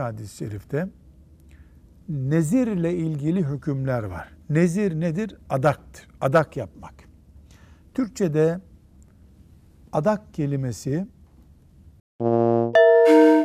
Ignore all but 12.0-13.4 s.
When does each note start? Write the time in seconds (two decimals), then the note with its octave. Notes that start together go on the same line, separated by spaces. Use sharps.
12.20 A#2
12.75 A#4 E5
13.07 D#4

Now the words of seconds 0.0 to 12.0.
hadis-i şerifte nezir ile ilgili hükümler var. Nezir nedir? Adaktır. Adak yapmak. Türkçe'de adak kelimesi